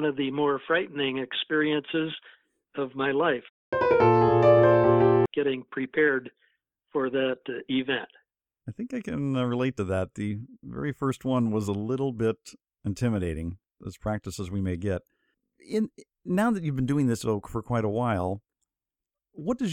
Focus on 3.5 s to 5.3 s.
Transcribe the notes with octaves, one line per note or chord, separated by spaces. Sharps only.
C5
B4
A#4
A#2 A4
G#4
A#2
D5
A#2
C5
A#2 G4
G4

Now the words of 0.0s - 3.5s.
of the more frightening experiences of my life,